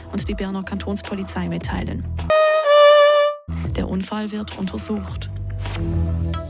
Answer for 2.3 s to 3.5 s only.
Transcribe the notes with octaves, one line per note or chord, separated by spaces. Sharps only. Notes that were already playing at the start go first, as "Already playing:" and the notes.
Already playing: D#5
D5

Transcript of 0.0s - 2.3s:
und die Berner Kantonspolizei mitteilen.